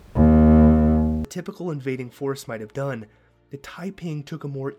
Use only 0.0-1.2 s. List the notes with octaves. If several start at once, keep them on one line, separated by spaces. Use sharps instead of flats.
D#2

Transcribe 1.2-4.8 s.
typical invading force might have done, the Taiping took a more